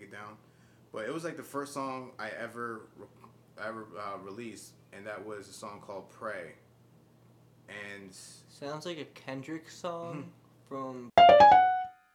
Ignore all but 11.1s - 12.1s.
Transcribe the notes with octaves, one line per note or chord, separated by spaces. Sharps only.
F5
D5
G#5
F#5